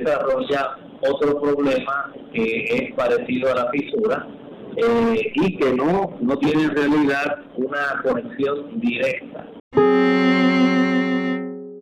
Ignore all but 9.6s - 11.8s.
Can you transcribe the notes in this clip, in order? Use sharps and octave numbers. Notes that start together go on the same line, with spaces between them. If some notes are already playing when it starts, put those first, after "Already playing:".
F#3 C4 G#4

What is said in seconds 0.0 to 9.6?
desarrolla otro problema que es parecido a la fisura eh, y que no, no tiene en realidad una conexión directa.